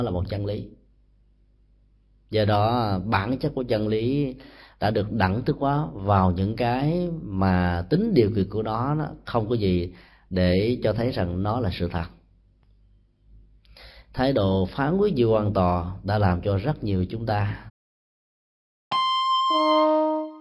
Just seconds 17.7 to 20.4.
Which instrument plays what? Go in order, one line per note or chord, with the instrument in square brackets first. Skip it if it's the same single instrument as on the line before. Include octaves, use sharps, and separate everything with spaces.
[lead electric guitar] C6
[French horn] D#4